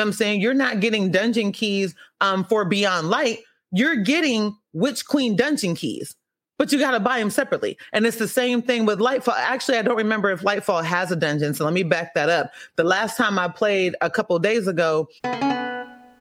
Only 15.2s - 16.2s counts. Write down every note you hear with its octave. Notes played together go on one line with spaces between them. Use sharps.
B3
A#3
C#4
B3